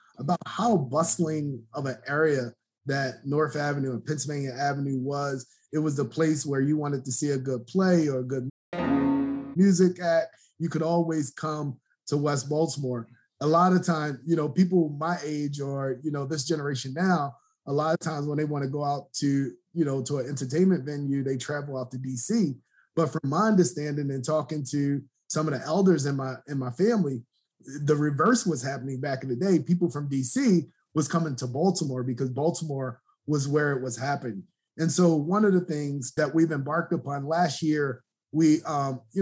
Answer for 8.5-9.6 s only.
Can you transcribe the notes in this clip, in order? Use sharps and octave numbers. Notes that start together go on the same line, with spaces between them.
F3
E2
C#3